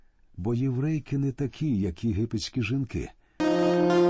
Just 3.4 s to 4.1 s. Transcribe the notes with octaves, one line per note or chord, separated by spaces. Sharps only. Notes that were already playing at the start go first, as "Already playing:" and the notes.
Already playing: F3 D#4
F4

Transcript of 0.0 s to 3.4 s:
бо єврейки не такі, як єгипетські жінки,